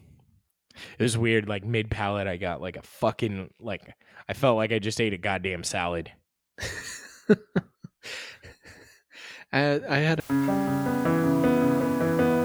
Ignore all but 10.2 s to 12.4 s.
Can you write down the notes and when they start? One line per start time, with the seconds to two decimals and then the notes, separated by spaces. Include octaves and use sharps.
10.29 C#3
10.48 G3
10.67 C#3
10.86 B3
11.05 E3
11.24 C#3
11.44 B3
11.62 C#3
11.81 B3
12.01 E3
12.19 B3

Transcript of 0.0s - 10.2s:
It was weird. Like mid palate, I got like a fucking like I felt like I just ate a goddamn salad. I I had